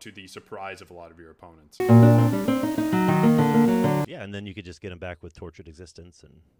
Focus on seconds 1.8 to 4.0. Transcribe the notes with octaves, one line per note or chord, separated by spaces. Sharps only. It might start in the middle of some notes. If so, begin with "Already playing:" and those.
Already playing: F#4
A#2
D4
C4
G3
C4
D#4
D#4
F#3
D#3
A#3
D3
A#3
F#3
D3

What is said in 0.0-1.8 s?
to the surprise of a lot of your opponents.